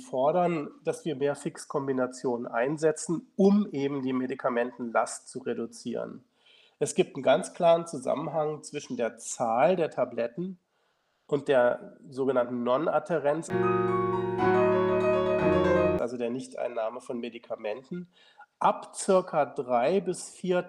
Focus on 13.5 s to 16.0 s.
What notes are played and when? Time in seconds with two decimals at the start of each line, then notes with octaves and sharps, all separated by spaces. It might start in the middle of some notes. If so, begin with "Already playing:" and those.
Already playing: A#2 F#3
13.63 D#6
13.88 C#6
14.13 A#5
14.38 A2 F#3 F#5
14.54 D#5
14.72 C#5
14.88 D#5
15.00 D#5
15.13 C#5
15.26 D#5
15.38 F2 D#3 F#3 D#5
15.52 C#5
15.64 C5
15.76 D#5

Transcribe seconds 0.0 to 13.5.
fordern, dass wir mehr Fixkombinationen einsetzen, um eben die Medikamentenlast zu reduzieren. Es gibt einen ganz klaren Zusammenhang zwischen der Zahl der Tabletten und der sogenannten Non-Adherenz,